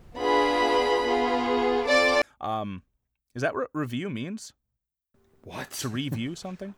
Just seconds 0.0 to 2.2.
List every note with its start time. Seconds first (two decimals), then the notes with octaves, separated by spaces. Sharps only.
0.19 B3 D4 F4 G#4 B4 B5
1.04 B3 F4 G#4
1.89 C4 F4 A4 D5 D6